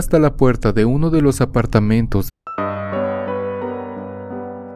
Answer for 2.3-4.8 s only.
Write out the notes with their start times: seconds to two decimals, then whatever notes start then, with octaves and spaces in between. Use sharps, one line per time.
2.47 E6
2.58 G2 D#5 D#6
2.92 G3 B3 C#5 C#6
3.27 G2 B4 B5
3.62 G3 B3 A#4 A#5
3.96 G2
4.30 G3 B3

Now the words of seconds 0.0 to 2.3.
hasta la puerta de uno de los apartamentos